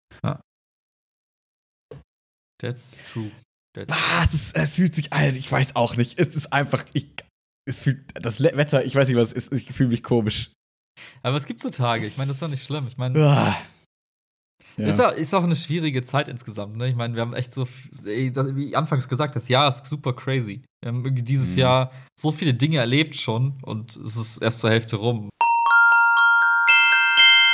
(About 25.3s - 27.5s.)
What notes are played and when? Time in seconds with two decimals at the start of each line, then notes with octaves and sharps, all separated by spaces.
25.41 A#5
25.66 C#6 F6
25.92 A#5
26.17 C#6 F6
26.42 G6
26.68 C7 E7 G7
26.92 G6
27.17 C7 E7 G7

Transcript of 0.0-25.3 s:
Ja. That's true. That's ah, es, fühlt sich, Alter, ich weiß auch nicht. Es ist einfach, ich, es fühlt, das Wetter, ich weiß nicht, was es ist, ich fühle mich komisch. Aber es gibt so Tage, ich meine, das ist doch nicht schlimm. Ich meine, ah. ja. ist, auch, ist auch eine schwierige Zeit insgesamt. Ne? Ich meine, wir haben echt so, wie anfangs gesagt, das Jahr ist super crazy. Wir haben dieses mhm. Jahr so viele Dinge erlebt schon und es ist erst zur Hälfte rum.